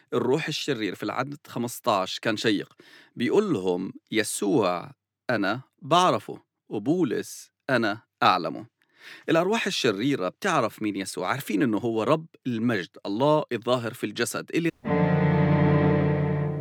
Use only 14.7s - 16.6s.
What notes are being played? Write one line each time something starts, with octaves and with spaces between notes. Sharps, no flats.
F#2 D3 D#3 F3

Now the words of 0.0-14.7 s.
الروح الشرير في العدد 15 كان شيق. بيقول لهم يسوع أنا بعرفه وبولس أنا أعلمه. الأرواح الشريرة بتعرف مين يسوع عارفين أنه هو رب المجد الله الظاهر في الجسد اللي